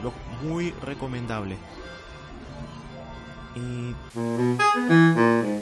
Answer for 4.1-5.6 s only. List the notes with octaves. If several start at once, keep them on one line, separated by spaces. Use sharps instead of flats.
A#2
B2
G#4
B3
E3
A#2
G#2